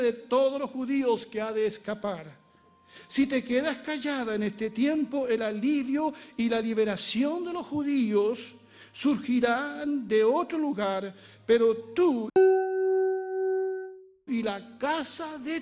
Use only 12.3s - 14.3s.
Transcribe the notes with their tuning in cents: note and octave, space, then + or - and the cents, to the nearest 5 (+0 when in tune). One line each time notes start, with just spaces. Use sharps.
F#4 +40